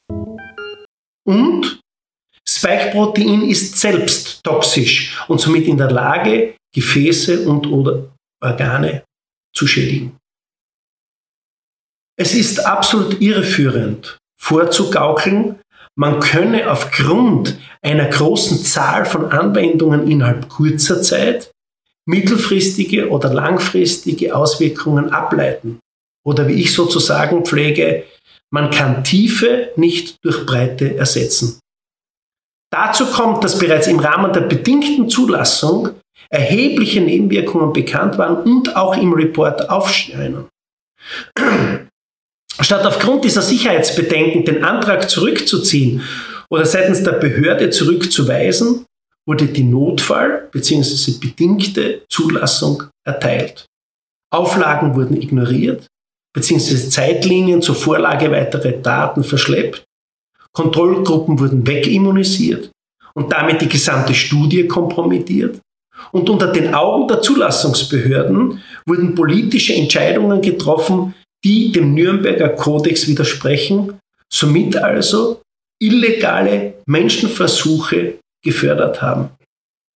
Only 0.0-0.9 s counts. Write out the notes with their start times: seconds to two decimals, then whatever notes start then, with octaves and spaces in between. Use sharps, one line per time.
0.10 F2 G#2 G#3 E4
0.27 A3
0.38 G5
0.58 G#4 F6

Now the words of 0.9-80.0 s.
Und Spike-Protein ist selbst toxisch und somit in der Lage, Gefäße und oder Organe zu schädigen. Es ist absolut irreführend, vorzugaukeln, man könne aufgrund einer großen Zahl von Anwendungen innerhalb kurzer Zeit mittelfristige oder langfristige Auswirkungen ableiten. Oder wie ich sozusagen pflege, man kann Tiefe nicht durch Breite ersetzen. Dazu kommt, dass bereits im Rahmen der bedingten Zulassung erhebliche Nebenwirkungen bekannt waren und auch im Report aufscheinen. Statt aufgrund dieser Sicherheitsbedenken den Antrag zurückzuziehen oder seitens der Behörde zurückzuweisen, wurde die Notfall- bzw. bedingte Zulassung erteilt. Auflagen wurden ignoriert bzw. Zeitlinien zur Vorlage weiterer Daten verschleppt. Kontrollgruppen wurden wegimmunisiert und damit die gesamte Studie kompromittiert. Und unter den Augen der Zulassungsbehörden wurden politische Entscheidungen getroffen, die dem Nürnberger Kodex widersprechen, somit also illegale Menschenversuche gefördert haben.